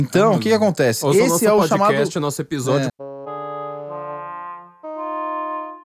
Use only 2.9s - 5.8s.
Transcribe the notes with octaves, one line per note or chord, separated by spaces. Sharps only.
C#3
D3 G#4
F3
D#4
F4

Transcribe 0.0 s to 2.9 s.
Então, o que, que acontece? Ouça Esse é o podcast, chamado. nosso episódio é.